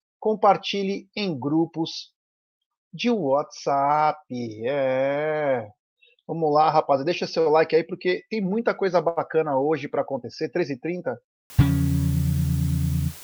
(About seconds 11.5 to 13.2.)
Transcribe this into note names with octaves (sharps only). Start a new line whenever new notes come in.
E2 C#3 F3 C#4